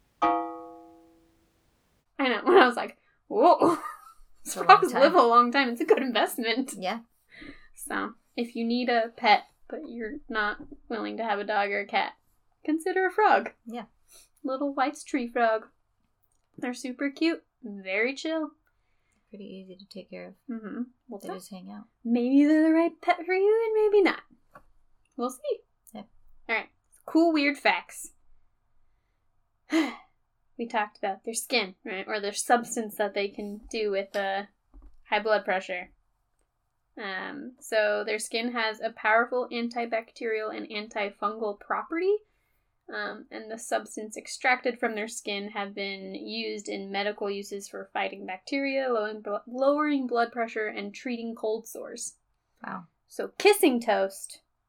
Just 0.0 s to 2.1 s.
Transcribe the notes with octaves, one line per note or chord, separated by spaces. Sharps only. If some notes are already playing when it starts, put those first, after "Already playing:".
E4 B4 F5 G#5 C#6 D#6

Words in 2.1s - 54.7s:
I know. When I was like, whoa. Frogs live a long time. It's a good investment. Yeah. So, if you need a pet, but you're not willing to have a dog or a cat, consider a frog. Yeah. Little White's tree frog. They're super cute, very chill. Pretty easy to take care of. Mm-hmm. We'll They just hang out. Maybe they're the right pet for you, and maybe not. We'll see. Yeah. All right. Cool, weird facts. we talked about their skin, right, or their substance that they can do with uh, high blood pressure. Um, so their skin has a powerful antibacterial and antifungal property. Um, and the substance extracted from their skin have been used in medical uses for fighting bacteria, lowering, blo- lowering blood pressure, and treating cold sores. Wow. So kissing toast